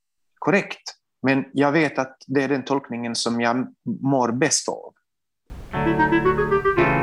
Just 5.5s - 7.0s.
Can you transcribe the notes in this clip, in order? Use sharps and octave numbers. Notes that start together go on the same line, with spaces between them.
D2 D3 F#3 A3
E4
D#4
E4
F#4
G#4
G4
G4
C#3 E3 A3 C4 F4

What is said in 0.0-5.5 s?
korrekt. Men jag vet att det är den tolkningen som jag mår bäst av.